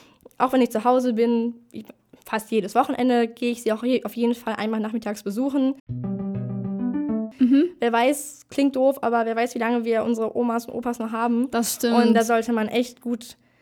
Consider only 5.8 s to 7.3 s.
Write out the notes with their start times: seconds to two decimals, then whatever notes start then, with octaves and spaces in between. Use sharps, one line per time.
5.89 B2
6.04 G3
6.19 G3
6.34 B2
6.49 G3
6.64 G3
6.79 B3
6.94 D4
7.09 A3